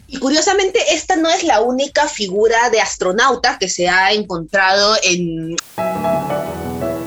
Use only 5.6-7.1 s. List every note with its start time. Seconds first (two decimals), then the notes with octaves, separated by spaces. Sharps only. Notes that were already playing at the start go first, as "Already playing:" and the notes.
5.78 F#3 E5 G#5
5.95 D2
6.04 E5 G#5
6.13 D3
6.30 F#3 D5 F#5
6.47 E2
6.64 B2
6.81 E3 C#5 E5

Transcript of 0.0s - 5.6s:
Y curiosamente, esta no es la única figura de astronauta que se ha encontrado en,